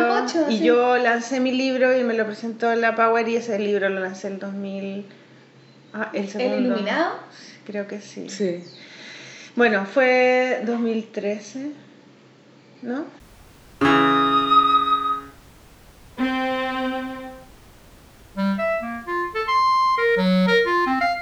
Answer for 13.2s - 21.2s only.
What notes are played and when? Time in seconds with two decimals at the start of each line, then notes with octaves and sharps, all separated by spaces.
13.81 C#3 E3 D#6
16.20 C4
18.37 G3
18.58 E5
18.82 A#3
19.07 F4
19.34 A4
19.48 C6
19.98 A#4
20.17 F#3
20.47 A#4
20.66 F4
20.86 C4
21.01 F5